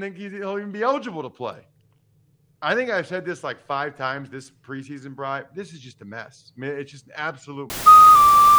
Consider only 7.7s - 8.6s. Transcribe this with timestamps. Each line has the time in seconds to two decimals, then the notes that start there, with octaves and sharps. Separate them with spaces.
7.86 D#6
8.15 D6